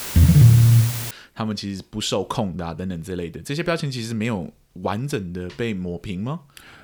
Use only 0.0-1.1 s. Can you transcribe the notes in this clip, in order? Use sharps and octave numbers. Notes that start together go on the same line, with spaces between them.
E2
C3
E3
D3
A#2